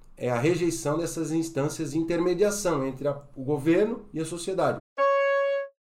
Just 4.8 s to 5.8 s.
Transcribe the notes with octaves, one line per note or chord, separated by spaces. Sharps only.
C#5